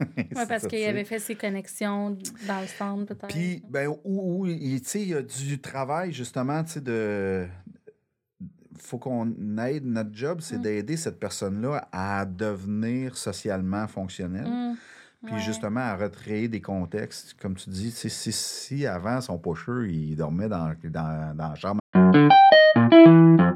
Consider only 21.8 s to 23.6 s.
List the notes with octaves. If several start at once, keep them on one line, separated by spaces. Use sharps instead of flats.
F#2
D3
G5
D#5
A#2
E4
E3
F2